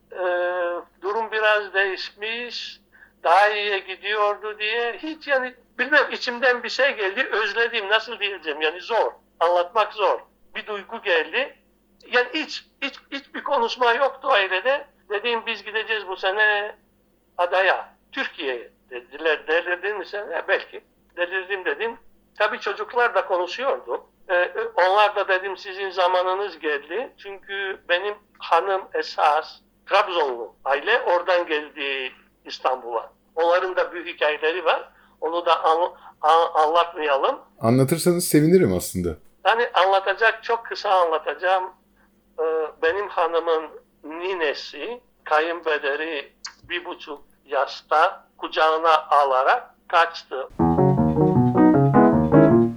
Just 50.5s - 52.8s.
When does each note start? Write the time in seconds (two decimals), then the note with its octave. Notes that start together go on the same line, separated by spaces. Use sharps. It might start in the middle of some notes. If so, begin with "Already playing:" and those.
50.59 E2
50.77 C#3 F#3
50.97 D#2
51.16 D#3 F#3
51.35 B2
51.55 F#3 B3 D#4
51.74 C#3
51.94 G#3 B3 E4
52.12 D#2
52.32 D#3 G#3 C#4 E4
52.50 A#2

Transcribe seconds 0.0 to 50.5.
Ee, durum biraz değişmiş. Daha iyiye gidiyordu diye. Hiç yani bilmem içimden bir şey geldi. Özledim. Nasıl diyeceğim? Yani zor. Anlatmak zor. Bir duygu geldi. Yani hiç, hiç, hiç bir konuşma yoktu ailede. Dediğim biz gideceğiz bu sene adaya, Türkiye'ye dediler. Delirdin mi sen? Ya belki. Delirdim dedim. Tabii çocuklar da konuşuyordu. Ee, onlar da dedim sizin zamanınız geldi. Çünkü benim hanım esas Trabzonlu aile oradan geldi İstanbul'a. Onların da büyük hikayeleri var. Onu da an, an, anlatmayalım. Anlatırsanız sevinirim aslında. Hani anlatacak çok kısa anlatacağım. Ee, benim hanımın ninesi kayınbederi bir buçuk yaşta kucağına alarak kaçtı.